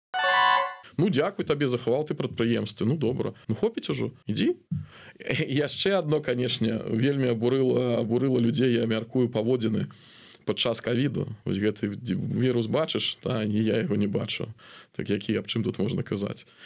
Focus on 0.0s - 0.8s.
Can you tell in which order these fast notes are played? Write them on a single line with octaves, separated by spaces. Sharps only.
F#5 A5 C#5 C6 B5